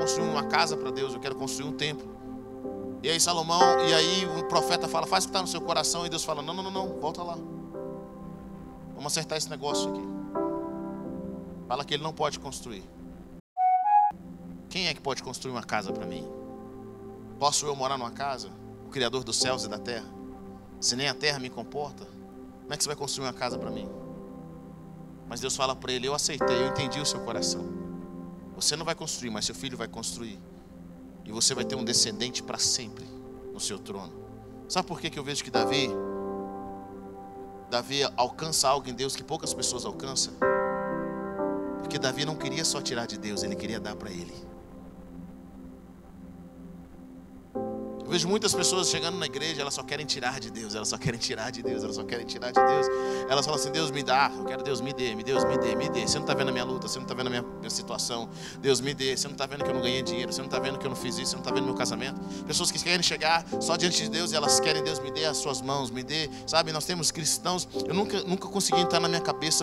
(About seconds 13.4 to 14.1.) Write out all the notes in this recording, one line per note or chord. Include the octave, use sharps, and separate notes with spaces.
F#5
G#5